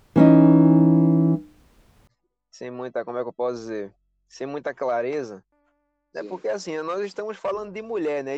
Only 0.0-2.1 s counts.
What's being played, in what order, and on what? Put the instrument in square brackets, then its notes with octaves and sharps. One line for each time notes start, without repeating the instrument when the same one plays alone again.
[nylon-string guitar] E3 C#4 D#4